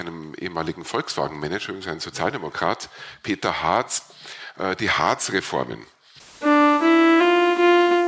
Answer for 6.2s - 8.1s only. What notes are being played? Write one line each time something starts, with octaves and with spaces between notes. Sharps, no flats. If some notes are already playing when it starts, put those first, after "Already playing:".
D4
E4
F4
F4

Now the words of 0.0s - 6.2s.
einem ehemaligen Volkswagen-Manager, ein Sozialdemokrat, Peter Harz, äh, die Harz-Reformen.